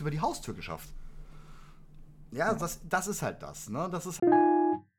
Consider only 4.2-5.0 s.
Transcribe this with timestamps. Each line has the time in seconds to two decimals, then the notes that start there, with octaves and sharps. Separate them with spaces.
4.22 F4
4.27 D#4
4.32 G#5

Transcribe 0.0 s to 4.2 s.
über die Haustür geschafft. Ja, das, das ist halt das. Ne? Das ist